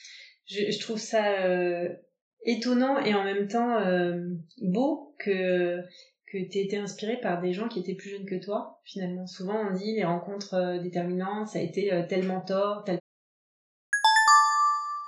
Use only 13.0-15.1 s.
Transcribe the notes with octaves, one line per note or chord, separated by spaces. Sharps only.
G#6
A5
A6
D6